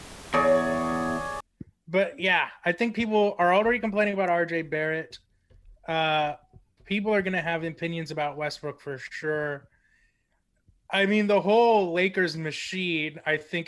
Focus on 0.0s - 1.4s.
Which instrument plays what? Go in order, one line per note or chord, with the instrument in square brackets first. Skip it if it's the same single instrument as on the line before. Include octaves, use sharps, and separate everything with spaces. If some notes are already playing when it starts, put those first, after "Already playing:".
[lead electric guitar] E2 [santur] G#4 C#5 D5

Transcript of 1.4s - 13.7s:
but yeah, I think people are already complaining about RJ Barrett. Uh, people are going to have opinions about Westbrook for sure. I mean, the whole Lakers machine, I think,